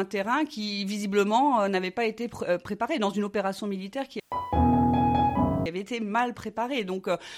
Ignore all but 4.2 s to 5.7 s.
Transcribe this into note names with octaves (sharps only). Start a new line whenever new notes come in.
B5
F#1 E2 B2 G#5
G#5
G#5
G#5
G#5
G#1 F#2 C#3 B5